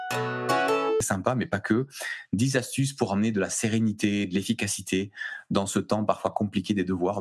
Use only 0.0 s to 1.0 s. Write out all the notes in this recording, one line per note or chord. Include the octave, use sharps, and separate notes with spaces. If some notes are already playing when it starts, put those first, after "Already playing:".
Already playing: F#5
B2 F#3 A3
E3 C#4 E4 F#4
A4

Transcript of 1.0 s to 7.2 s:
sympas, mais pas que. 10 astuces pour amener de la sérénité, de l'efficacité dans ce temps parfois compliqué des devoirs.